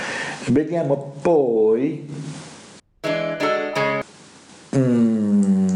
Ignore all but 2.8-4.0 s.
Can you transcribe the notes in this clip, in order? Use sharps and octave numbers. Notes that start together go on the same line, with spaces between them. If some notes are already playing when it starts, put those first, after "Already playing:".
E3 G#3 D4
G#3 D4 F#4 A4
C#3 G#3 C#4